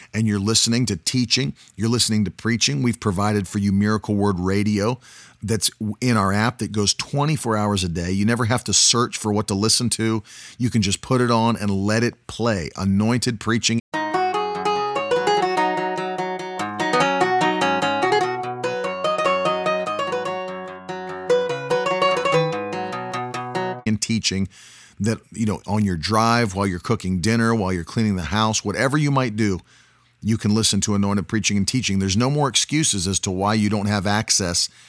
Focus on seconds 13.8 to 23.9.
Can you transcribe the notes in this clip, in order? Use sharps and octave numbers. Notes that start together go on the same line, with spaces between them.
G#2 D#4
G#2 F#4
F#2 G#4
F#2
G#4
C#3
G#2 C#5
F#3 B4
G#4
F#3
F#4
F#3 D#4
F#3
F#3
F#3
F#3
G#2
F#3 D#4
B3
F#3 C#4
B2 F#4
F#3 D#4
G#2 C#4
G#2 C#4
B2 F#4
G#4
B2 F#4
B2
F#3 B4
F#2 C#5
F#3 D#5
D#5
F#2 C#5
F#3 D#5
F#2 D#5
G#2 D#5
C#5
F#3
B4
F#3 C#5
F#2
F#2
F#3
F#2
F#2 B4
C#3 B4
F#3 B4
F#3 C#5
C#5
F#2
B4
C#5
D#3 B4
G#2
F#3
B2
B2
B2
F#3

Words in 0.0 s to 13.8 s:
and you're listening to teaching, you're listening to preaching. We've provided for you Miracle Word Radio that's in our app that goes 24 hours a day. You never have to search for what to listen to. You can just put it on and let it play. Anointed preaching